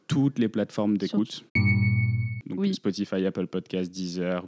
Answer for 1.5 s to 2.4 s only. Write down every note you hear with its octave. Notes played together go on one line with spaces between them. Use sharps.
G2 A#2 C#7